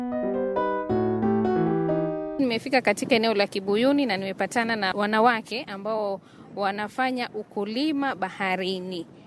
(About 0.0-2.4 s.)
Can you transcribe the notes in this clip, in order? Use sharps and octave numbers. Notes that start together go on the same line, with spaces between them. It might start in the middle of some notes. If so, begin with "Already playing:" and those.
Already playing: B3
D#5
G3
C5
D#4 B4
A2 F#4
A3 G4
F#4
E3
G4
D#4